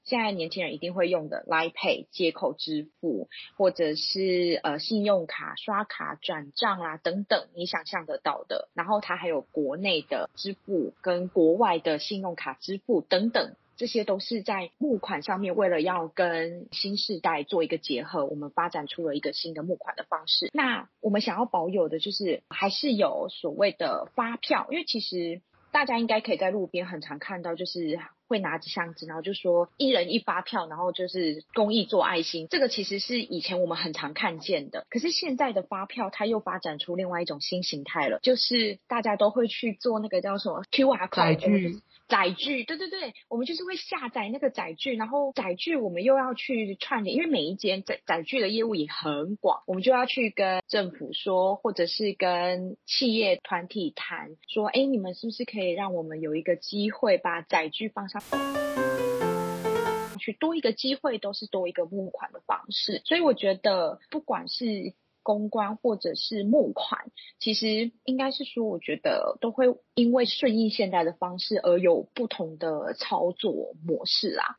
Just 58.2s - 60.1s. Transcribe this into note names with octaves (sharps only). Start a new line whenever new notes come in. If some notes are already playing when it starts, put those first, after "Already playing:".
C#4 C#5
D5
C3 C5
B4
F3 A4
A3 A4
A#4
A4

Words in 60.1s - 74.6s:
去多一个机会，都是多一个募款的方式，所以我觉得不管是公关或者是募款，其实应该是说，我觉得都会因为顺应现在的方式而有不同的操作模式啊。